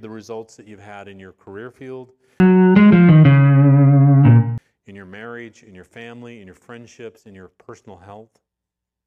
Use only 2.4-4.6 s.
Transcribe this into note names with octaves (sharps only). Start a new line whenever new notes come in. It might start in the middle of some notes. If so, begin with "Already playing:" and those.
Already playing: F#3
G#3
F3
D#3
C#3
A#2